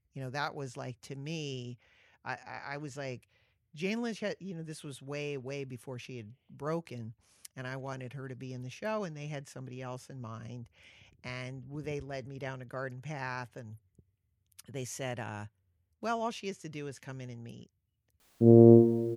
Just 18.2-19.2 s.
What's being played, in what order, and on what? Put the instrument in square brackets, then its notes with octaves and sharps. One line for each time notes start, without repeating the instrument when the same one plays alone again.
[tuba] A#2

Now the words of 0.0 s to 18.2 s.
You know, that was like to me, I, I, was like, Jane Lynch had, you know, this was way, way before she had broken, and I wanted her to be in the show, and they had somebody else in mind, and they led me down a garden path, and they said, uh, "Well, all she has to do is come in and meet."